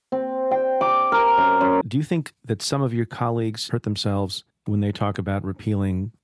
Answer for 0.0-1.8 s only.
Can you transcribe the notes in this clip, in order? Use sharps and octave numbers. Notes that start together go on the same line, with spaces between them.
C4
G5
D6
A#4
F#2
F#2